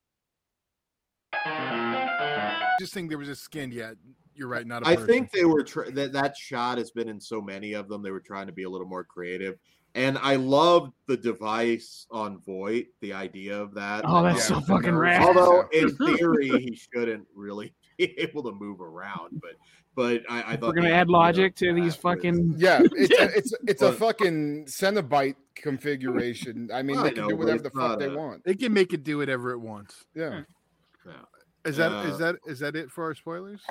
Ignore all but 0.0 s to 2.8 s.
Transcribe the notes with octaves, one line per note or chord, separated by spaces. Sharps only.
G#5
D#3
C3
A#2
C4
F5
D3
G#2
E4
F#5